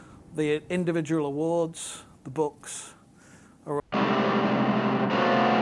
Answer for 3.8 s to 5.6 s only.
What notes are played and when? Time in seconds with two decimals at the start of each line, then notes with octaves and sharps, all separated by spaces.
3.94 G#2 C3 G3 A3
5.10 C3 A3 B3 C#4 F4 F#4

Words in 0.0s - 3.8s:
the individual awards, the books are